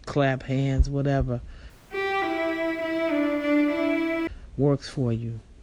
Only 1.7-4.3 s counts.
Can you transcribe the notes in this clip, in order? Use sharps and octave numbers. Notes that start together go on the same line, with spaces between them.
G4
E4
E4
D4
D4
E4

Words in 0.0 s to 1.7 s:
clap hands, whatever